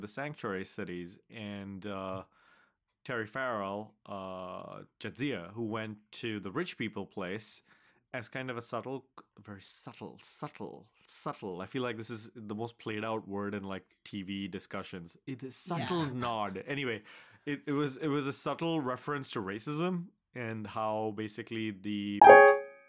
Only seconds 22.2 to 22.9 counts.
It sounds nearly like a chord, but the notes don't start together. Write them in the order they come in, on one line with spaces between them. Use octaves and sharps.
G#5 G5 G#4 C#5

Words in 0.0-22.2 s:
the sanctuary cities, and uh, Terry Farrell, uh, Jadzia, who went to the rich people place, as kind of a subtle, very subtle, subtle, subtle. I feel like this is the most played out word in like TV discussions. It is subtle nod. Anyway, it, it was it was a subtle reference to racism and how basically the